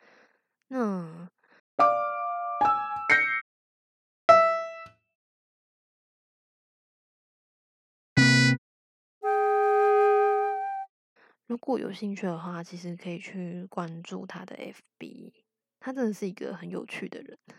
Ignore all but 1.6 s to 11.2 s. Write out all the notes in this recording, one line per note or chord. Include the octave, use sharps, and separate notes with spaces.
D5 F5 D6
G#5 E6
G6 A#6 C7 C#7
E5
C3 A#3 B4
G#4 G5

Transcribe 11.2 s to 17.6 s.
如果有兴趣的话，其实可以去关注他的 FB，他真的是一个很有趣的人，